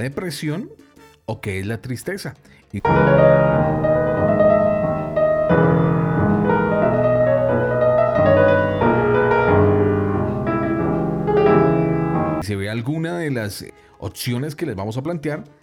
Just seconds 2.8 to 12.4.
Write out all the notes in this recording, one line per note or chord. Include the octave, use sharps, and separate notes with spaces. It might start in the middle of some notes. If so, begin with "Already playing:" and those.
C#2 C#3 E3 A#4
B4
C#5
D#5
E1 D#2 D#3
D#5
B4
B4
A#1 G#2 D#3 D#5
E5
D#5
E5
D#2 D#3
D#5
E1 E2 C#3 E3 B4
A#1 G#2 E3
B4
A#4
D#5
B1 B2 E5
D#5
D#5
D#5
C#5
C#5
B1 A#2 B4
B4
D#5
D#5
E5
G1 G2 D#3 D#5
C#5
B4
B4
B1 A#2 A#4
G#4
B4
A#4
G1 G2 D#3 G#4
G4
C#2 B2
E4
E4
C#2 C#3 E3 G4
G#4
G4
D#2 C#3 E3 E4
D#2 D#3